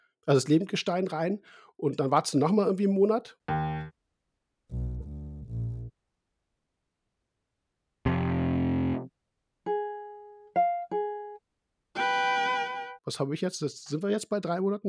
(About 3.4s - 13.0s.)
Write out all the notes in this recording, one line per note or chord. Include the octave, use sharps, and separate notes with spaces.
D#2
B1
D2
A#1
F2 C3
G#4
F5
G#4
B4 G5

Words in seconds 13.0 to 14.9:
Was habe ich jetzt? Das, sind wir jetzt bei drei Monaten?